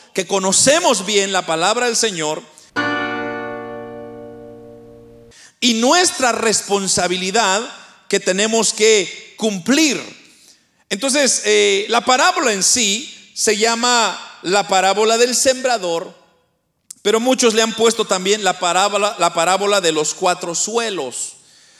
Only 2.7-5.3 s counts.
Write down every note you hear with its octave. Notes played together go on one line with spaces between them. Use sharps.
A#2 D4 F#4 D5